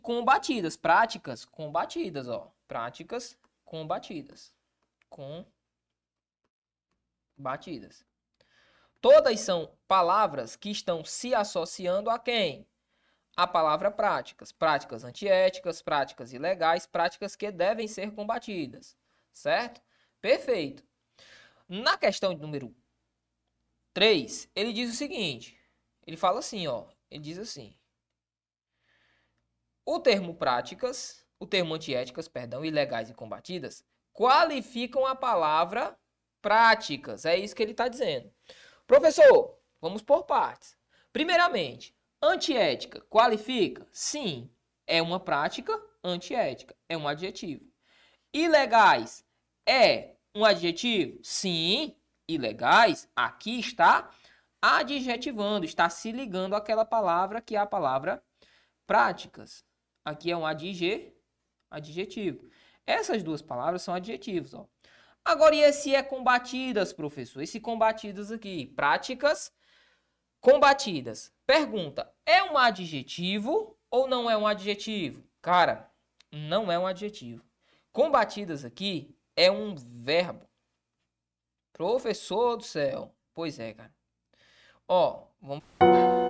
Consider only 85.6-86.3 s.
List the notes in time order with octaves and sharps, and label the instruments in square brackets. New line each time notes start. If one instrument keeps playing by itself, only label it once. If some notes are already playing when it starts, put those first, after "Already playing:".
[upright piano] F#3 B3 F4 F#5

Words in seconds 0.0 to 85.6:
combatidas. Práticas combatidas, ó. Práticas combatidas. Combatidas. Todas são palavras que estão se associando a quem? A palavra práticas. Práticas antiéticas, práticas ilegais, práticas que devem ser combatidas. Certo? Perfeito. Na questão número 3, ele diz o seguinte. Ele fala assim, ó. Ele diz assim. O termo práticas, o termo antiéticas, perdão, ilegais e combatidas, qualificam a palavra práticas. É isso que ele está dizendo. Professor, vamos por partes. Primeiramente, antiética qualifica? Sim, é uma prática antiética, é um adjetivo. Ilegais é um adjetivo? Sim, ilegais, aqui está adjetivando, está se ligando àquela palavra que é a palavra práticas. Aqui é um adjetivo. Essas duas palavras são adjetivos. Ó. Agora, e esse é combatidas, professor? Esse combatidas aqui, práticas combatidas. Pergunta, é um adjetivo ou não é um adjetivo? Cara, não é um adjetivo. Combatidas aqui é um verbo. Professor do céu. Pois é, cara. Ó, vamos